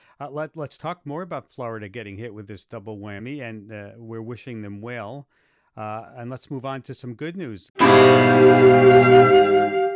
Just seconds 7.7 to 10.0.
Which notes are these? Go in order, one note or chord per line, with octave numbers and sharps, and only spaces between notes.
G#2 B2 G3 E4 G4 F5